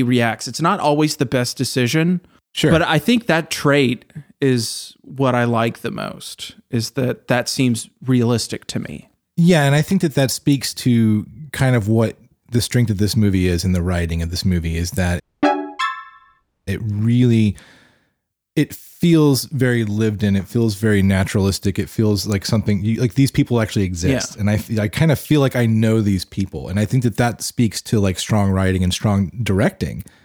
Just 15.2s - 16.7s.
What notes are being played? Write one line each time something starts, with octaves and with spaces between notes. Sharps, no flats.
D4 F#4 G4 E5 G#5
C6 C#6 E6 G#6 A6